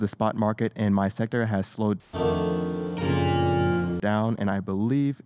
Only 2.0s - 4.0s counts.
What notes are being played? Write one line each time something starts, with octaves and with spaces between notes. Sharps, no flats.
F2 D3 D#3 A3
F#2 C#3 F4 A#4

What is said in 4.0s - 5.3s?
down, and I believe